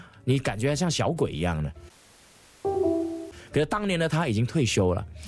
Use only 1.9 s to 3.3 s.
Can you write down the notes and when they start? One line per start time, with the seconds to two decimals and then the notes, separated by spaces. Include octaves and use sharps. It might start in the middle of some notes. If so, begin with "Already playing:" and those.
2.65 G4
2.74 F#4
2.83 E4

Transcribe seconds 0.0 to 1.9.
你感觉像小鬼一样的，